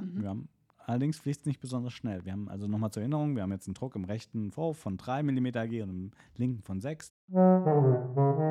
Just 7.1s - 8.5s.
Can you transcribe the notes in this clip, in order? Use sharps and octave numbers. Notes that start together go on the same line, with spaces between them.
F#3
D#3
D3
C3
B2
C#3
D#3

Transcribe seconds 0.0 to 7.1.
Mhm. Wir haben, allerdings fließt es nicht besonders schnell. Wir haben also nochmal zur Erinnerung, wir haben jetzt einen Druck im rechten Vorhof von 3 mm G und im linken von 6.